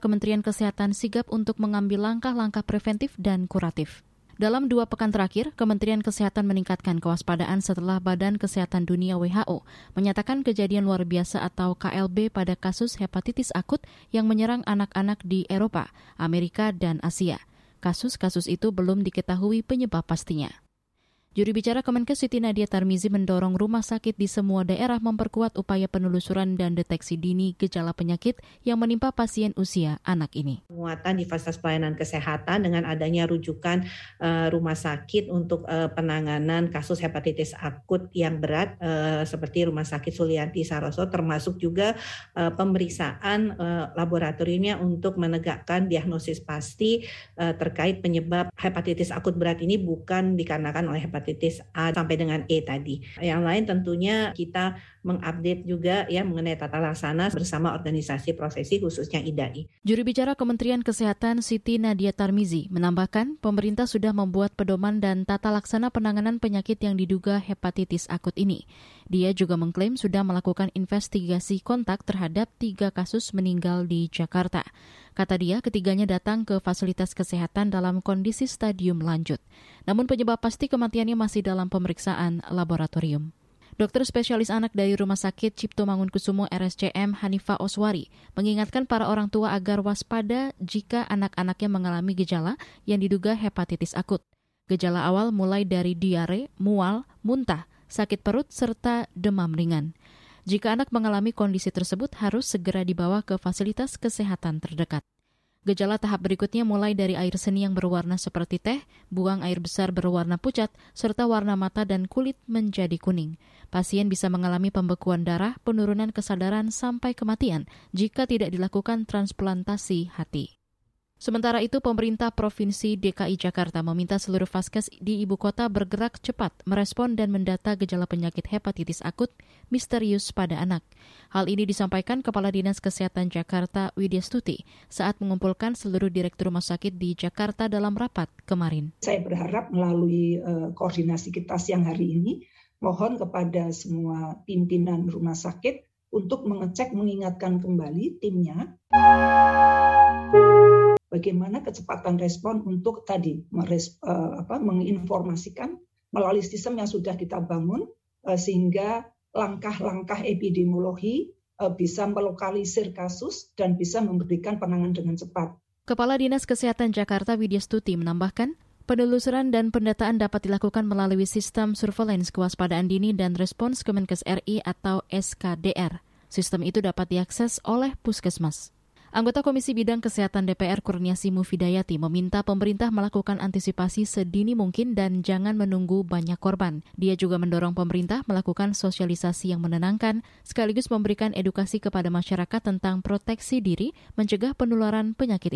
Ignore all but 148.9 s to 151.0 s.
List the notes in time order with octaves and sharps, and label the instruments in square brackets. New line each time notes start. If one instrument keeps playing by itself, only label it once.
[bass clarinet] D#2 [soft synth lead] G#5
[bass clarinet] B2 [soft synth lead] G#4